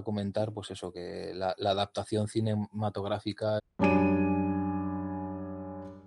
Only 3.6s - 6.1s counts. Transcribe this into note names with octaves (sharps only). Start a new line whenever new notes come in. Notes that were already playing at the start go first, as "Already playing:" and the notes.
F#2 G3 D4 G#5 D#7